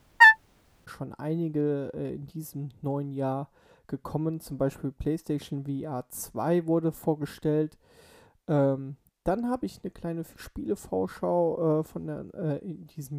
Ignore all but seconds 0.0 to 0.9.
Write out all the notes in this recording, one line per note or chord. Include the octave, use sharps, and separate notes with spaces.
A#5
A5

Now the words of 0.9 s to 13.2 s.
schon einige äh, in diesem neuen Jahr gekommen. Zum Beispiel PlayStation VR 2 wurde vorgestellt. Ähm, dann habe ich eine kleine Spielevorschau äh, von der, äh, in diesem